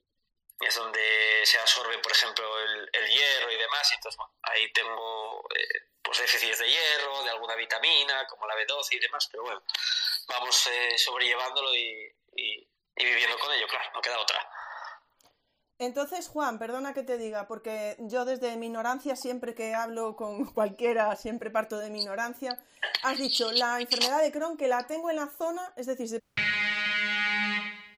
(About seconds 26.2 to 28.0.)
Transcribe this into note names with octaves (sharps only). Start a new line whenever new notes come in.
G#3 G#4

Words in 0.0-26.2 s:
Es donde se absorbe, por ejemplo, el, hierro y demás. Y entonces, bueno, ahí tengo eh, pues déficits de hierro, de alguna vitamina, como la B12 y demás. Pero bueno, vamos eh, sobrellevándolo y, y viviendo con ello, claro, no queda otra. Entonces, Juan, perdona que te diga, porque yo desde mi ignorancia, siempre que hablo con cualquiera, siempre parto de mi ignorancia, has dicho la enfermedad de Crohn que la tengo en la zona, es decir, ¿se